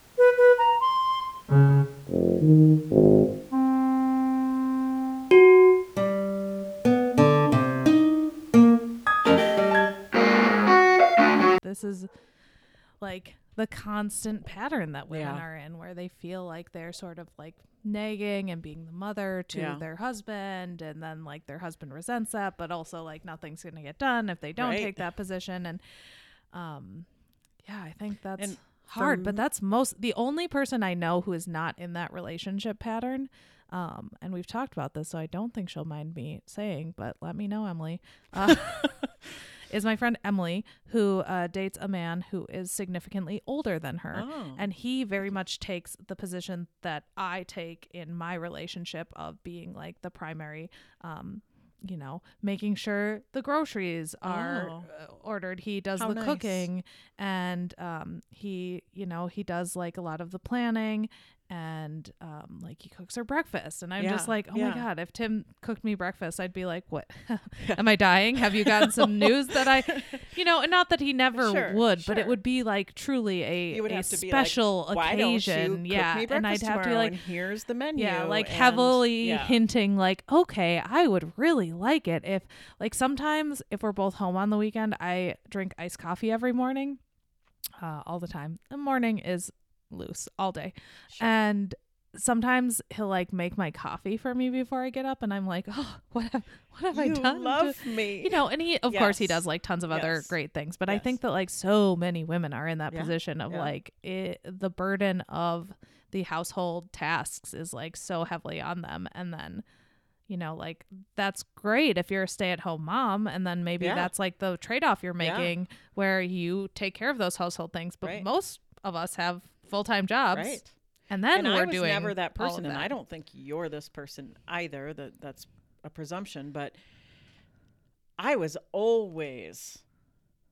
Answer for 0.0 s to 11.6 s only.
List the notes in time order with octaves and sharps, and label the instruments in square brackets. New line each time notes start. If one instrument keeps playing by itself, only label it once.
[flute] B4
B4
A#5
C6
[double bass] C#3
[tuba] F1
D#3
G#1
[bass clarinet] C4
[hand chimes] F#4
[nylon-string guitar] G3
B3
D3
C3
D#4
A#3
[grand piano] D#6 G#6
[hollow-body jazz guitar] F2 A#4 A5 [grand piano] A3 [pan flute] C#4
[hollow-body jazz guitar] G4 [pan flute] D#5
[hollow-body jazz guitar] G3
[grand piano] A5 G#6
[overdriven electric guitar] G#2 A#3
G#2
F#4
F5
A3 D4
F#3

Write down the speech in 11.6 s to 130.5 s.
this is like the constant pattern that women Yeah. are in where they feel like they're sort of like nagging and being the mother to Yeah. their husband and then like their husband resents that but also like nothing's going to get done if they don't Right. take that position and um yeah i think that's And hard but that's most the only person i know who is not in that relationship pattern um and we've talked about this so i don't think she'll mind me saying but let me know emily uh, is my friend Emily, who uh, dates a man who is significantly older than her. Oh. And he very much takes the position that I take in my relationship of being like the primary, um, you know, making sure the groceries are Oh. uh, ordered. He does How the nice. cooking and um, he, you know, he does like a lot of the planning and um, like he cooks her breakfast. And I'm just like, oh yeah. my God, if Tim cooked me breakfast, I'd be like, what? Am I dying? Have you gotten some news that I, you know, and not that he never Sure, would, but it would be like truly a, a be like, special occasion. yeah. and I'd have to be like, here's the menu. yeah, like and- heavily yeah. hinting, like, okay, I would really like it if, like, sometimes if we're both home on the weekend, I drink iced coffee every morning, uh, all the time. The morning is loose all day. Sure. And sometimes he'll like make my coffee for me before I get up, and I'm like, oh, what have, what have I you done? to- love me. you know and he of course he does like tons of other great things but i think that like so many women are in that Yeah. position of Yeah. like it, the burden of the household tasks is like so heavily on them and then you know like that's great if you're a stay-at-home mom and then maybe Yeah. that's like the trade-off you're Yeah. making where you take care of those household things but Right. most of us have full-time jobs right. and then and we're I was doing never that person, and I don't think you're this person either. That that's a presumption, but I was always